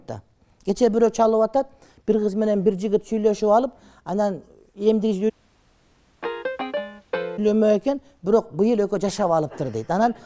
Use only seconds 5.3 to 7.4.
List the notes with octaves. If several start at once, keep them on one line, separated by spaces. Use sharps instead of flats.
F4 G#4 A#4
C5
C4 G#4 G5
G#3 D5
F3 A4 B4 C5